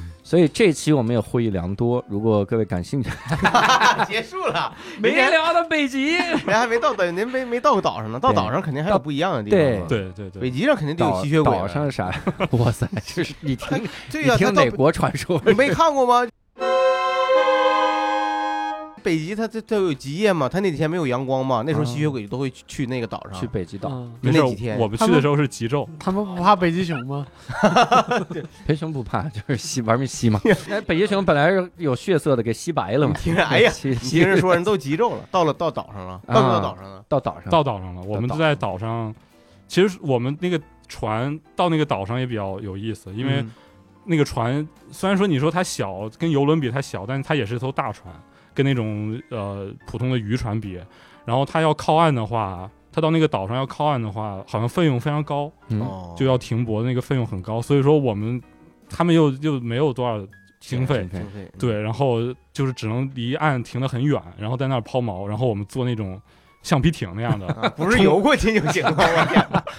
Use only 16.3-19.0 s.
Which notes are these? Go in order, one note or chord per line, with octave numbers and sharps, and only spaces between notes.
F#4 C5 E6
D#4 G#5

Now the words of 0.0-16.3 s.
所以这期我们也获益良多。如果各位感兴趣，结束了，没聊到北极，人还没到岛，您没没到岛上呢，到岛上肯定还有不一样的地方嘛。对对对北，极上肯定得有吸血鬼上啥？哇塞，就是你听对呀，你听他到哪国传说？你没看过吗？